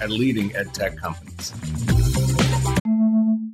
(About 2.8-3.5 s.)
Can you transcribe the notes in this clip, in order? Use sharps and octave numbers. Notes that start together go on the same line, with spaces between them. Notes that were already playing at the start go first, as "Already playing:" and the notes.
A3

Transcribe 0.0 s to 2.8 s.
at leading edtech companies.